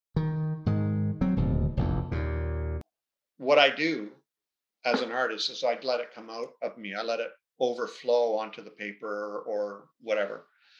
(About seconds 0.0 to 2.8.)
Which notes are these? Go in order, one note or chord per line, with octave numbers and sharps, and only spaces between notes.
D#3
G#2 D#3 G#3
F#3 C4
D1 D#2 B2
F1 A#1 E2
D#2 A#2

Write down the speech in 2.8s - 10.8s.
what I do as an artist is I'd let it come out of me. I let it overflow onto the paper or whatever.